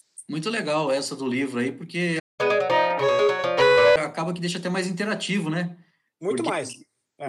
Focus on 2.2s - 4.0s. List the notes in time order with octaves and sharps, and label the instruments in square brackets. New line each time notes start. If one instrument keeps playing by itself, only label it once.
[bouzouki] G#3 B3
G#3
F#3
[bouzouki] F3 [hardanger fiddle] D#4
[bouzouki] C#3 [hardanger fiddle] C#5
[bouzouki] B2
G#3
F#3
F3
[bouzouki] C#3 [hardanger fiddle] B4
[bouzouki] A#2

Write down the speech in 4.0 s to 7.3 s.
acaba que deixa até mais interativo, né? Muito porque mais. É,